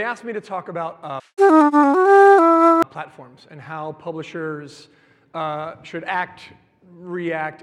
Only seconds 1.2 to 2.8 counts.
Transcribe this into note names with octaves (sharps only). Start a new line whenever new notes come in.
G4
D#4
D4
D4
C#4
F#4
G4
E4